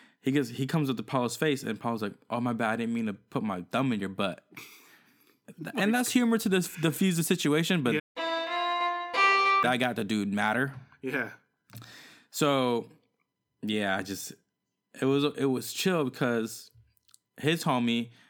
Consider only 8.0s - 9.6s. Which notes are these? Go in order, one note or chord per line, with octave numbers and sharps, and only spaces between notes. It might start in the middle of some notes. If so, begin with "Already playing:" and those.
E4
F4
G4